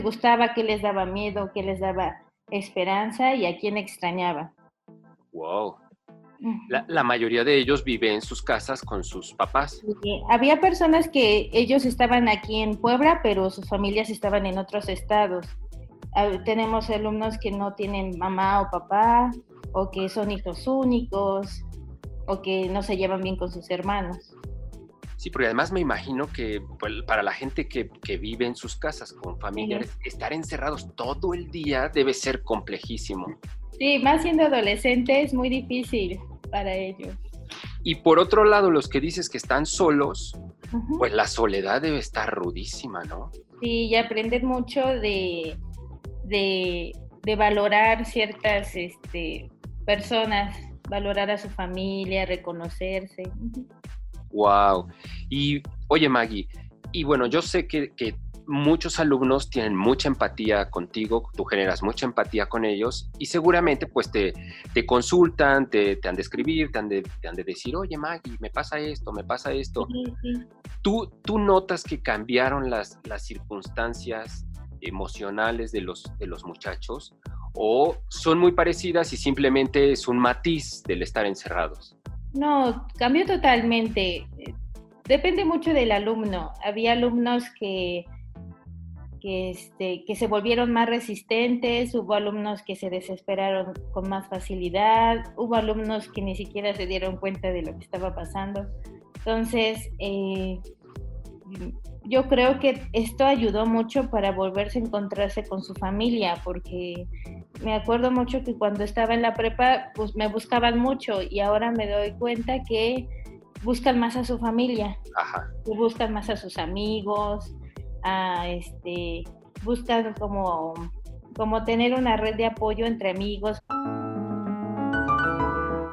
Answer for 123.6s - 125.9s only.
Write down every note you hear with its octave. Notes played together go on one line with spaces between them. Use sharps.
C#4 E6
A2
A2
G#3
G#3
G#3
A2
C#4
D2 F#6
C#3 D6
F#6
E3 E6
D2 B5
E3
E3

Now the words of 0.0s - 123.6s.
gustaba, qué les daba miedo, qué les daba esperanza y a quien extrañaba. Wow. La, mayoría de ellos vive en sus casas con sus papás. había personas que ellos estaban aquí en Puebla, pero sus familias estaban en otros estados. Ah, tenemos alumnos que no tienen mamá o papá, o que son hijos únicos, o que no se llevan bien con sus hermanos. Sí, porque además me imagino que pues, para la gente que, vive en sus casas con familiares, estar encerrados todo el día debe ser complejísimo. Sí, más siendo adolescente es muy difícil para ellos. Y por otro lado, los que dices que están solos, pues la soledad debe estar rudísima, ¿no? Sí, y aprender mucho de, de, valorar ciertas este, personas, valorar a su familia, reconocerse. Wow. Y oye, Maggie, y bueno, yo sé que, que muchos alumnos tienen mucha empatía contigo, tú generas mucha empatía con ellos y seguramente pues te, te consultan, te, te, han de escribir, te han de, te han de decir, oye Maggie, me pasa esto, me pasa esto. ¿Tú, ¿Tú notas que cambiaron las, las circunstancias emocionales de los, de los muchachos o son muy parecidas y simplemente es un matiz del estar encerrados? No, cambió totalmente. Depende mucho del alumno. Había alumnos que que, este, se volvieron más resistentes, hubo alumnos que se desesperaron con más facilidad, hubo alumnos que ni siquiera se dieron cuenta de lo que estaba pasando. Entonces, eh, yo creo que esto ayudó mucho para volverse a encontrarse con su familia, porque me acuerdo mucho que cuando estaba en la prepa, pues me buscaban mucho y ahora me doy cuenta que buscan más a su familia, que buscan más a sus amigos, a este, buscan como, como tener una red de apoyo entre amigos,